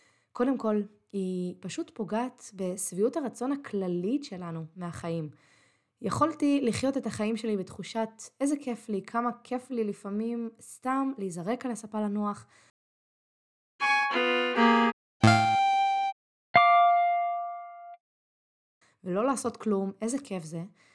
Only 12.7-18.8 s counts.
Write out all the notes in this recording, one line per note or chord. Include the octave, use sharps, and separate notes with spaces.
G#5 C#6
B3 F4
A#3 G4 G#4
A2 F5 G5
F5 D6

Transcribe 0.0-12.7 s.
קודם כל, היא פשוט פוגעת בשביעות הרצון הכללית שלנו מהחיים. יכולתי לחיות את החיים שלי בתחושת איזה כיף לי, כמה כיף לי לפעמים סתם להיזרק על הספה לנוח